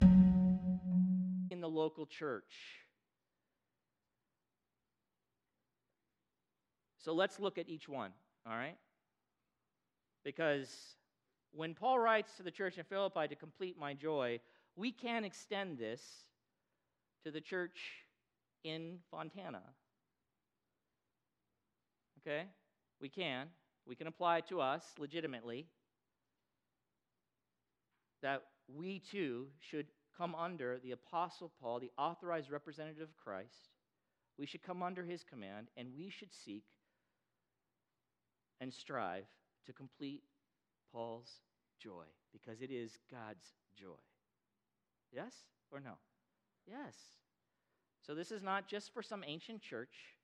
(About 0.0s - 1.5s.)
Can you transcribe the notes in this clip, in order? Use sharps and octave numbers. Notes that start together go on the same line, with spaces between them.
F#3